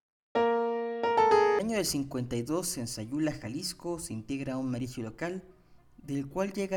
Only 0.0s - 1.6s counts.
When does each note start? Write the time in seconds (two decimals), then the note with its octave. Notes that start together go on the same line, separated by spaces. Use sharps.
0.35 A#3 A#4
1.03 A#4
1.17 A4
1.31 G#4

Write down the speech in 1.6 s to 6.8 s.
año del 52 en Sayula, Jalisco, se integra un mariachi local, del cual llega